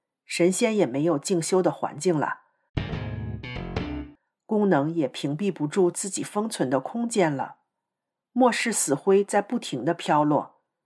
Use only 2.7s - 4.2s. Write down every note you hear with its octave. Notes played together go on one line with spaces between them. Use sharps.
G1 F#2 A#2
D2 G#2 B2 G#3
B2
F1
C#2 C3 D4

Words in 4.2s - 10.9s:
功能也屏蔽不住自己封存的空间了。末世死灰在不停的飘落，